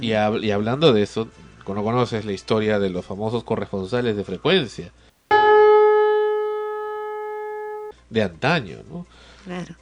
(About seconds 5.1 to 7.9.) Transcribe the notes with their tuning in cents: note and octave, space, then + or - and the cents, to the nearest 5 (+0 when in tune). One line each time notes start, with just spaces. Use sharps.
G#4 +35